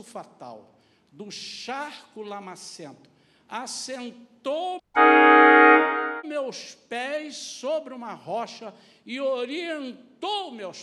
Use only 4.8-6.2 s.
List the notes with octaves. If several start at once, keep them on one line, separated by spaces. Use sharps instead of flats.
C#4 D#4 G#4 A#4 F5 F#5